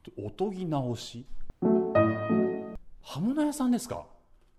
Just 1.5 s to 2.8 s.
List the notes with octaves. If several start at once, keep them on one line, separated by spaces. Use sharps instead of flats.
F#3 A3
A2 D#5
F#3 A3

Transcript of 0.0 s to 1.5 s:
おとぎ直し？